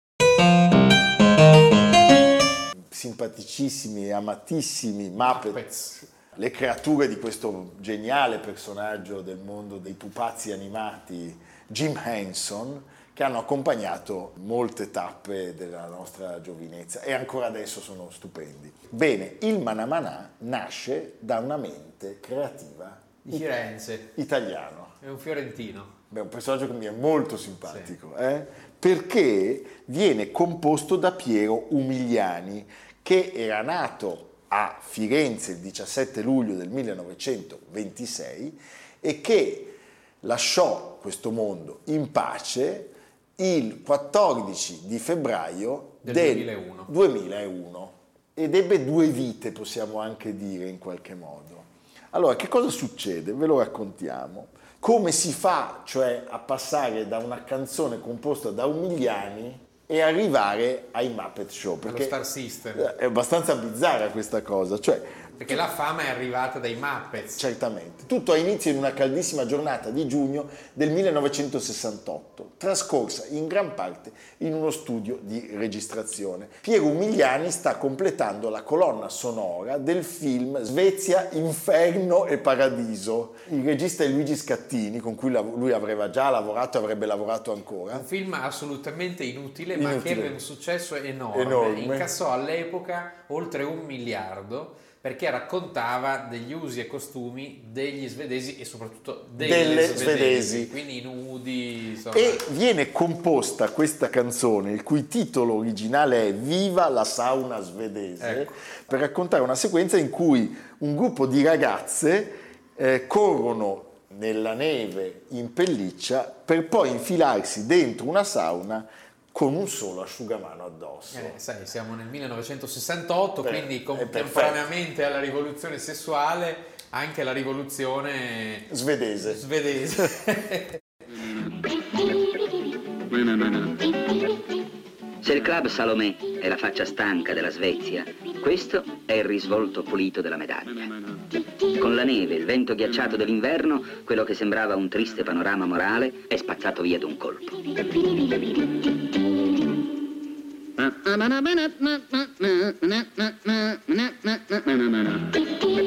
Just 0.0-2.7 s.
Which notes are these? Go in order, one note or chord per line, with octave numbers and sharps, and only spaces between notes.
B4
F3
C2
G5
G#2
D#3
A#4
G#2
F4
C#4
D5